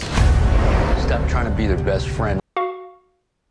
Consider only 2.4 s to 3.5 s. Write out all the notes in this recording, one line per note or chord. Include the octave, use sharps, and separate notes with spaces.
F#4 F5 C#6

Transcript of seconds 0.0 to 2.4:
Stop trying to be their best friend.